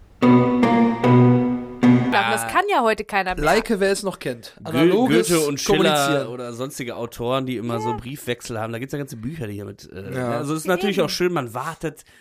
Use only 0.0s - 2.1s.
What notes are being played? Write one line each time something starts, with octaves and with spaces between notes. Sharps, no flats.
B2 B3
A#2 A#3
B2 B3
B2 B3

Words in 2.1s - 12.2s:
ja- Das kann ja heute keiner mehr. Like, wer es noch kennt. Analoges Goethe und Schiller oder sonstige Autoren, die immer so Briefwechsel haben. Da gibt's ja ganze Bücher, die hiermit. Äh, Ja. Also es ist natürlich auch schön, man wartet,